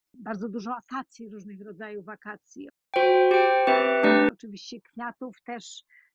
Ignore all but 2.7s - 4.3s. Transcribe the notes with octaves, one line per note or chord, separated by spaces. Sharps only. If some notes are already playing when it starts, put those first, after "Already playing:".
F#4 C5 G5
G4 C5 G5
C4 G4 B4 E5
A3 D4 G4 B4 D5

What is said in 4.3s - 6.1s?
Oczywiście kwiatów też,